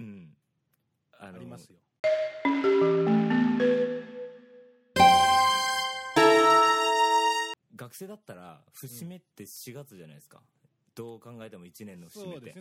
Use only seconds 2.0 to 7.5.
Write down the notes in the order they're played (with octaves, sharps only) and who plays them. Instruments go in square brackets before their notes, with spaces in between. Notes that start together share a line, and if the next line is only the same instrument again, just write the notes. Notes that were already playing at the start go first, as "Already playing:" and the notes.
[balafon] D#5
C#4
G4
E3
A3
B3
B4
[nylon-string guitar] C5 G5 [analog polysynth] C6 G6
[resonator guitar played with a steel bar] E4 A4 E5 [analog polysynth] A#5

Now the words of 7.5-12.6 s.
学生だったら節目って4月じゃないですか、どう考えても1年の節目そうですね。